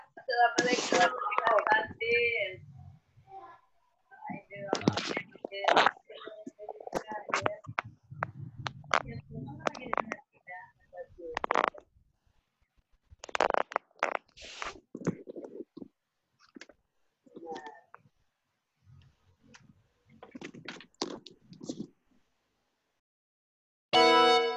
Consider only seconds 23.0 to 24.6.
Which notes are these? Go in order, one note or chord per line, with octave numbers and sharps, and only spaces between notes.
B3 E4 A#4 F#5